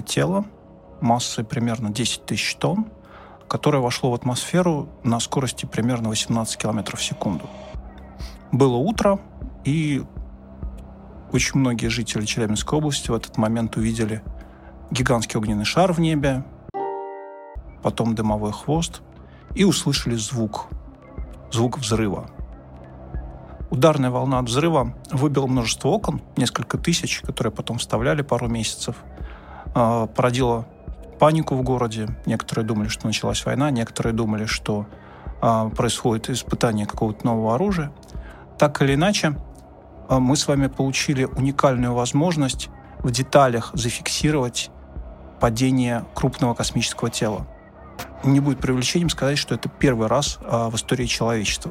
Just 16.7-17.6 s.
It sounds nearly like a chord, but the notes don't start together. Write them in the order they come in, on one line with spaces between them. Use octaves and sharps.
G4 D4 A#4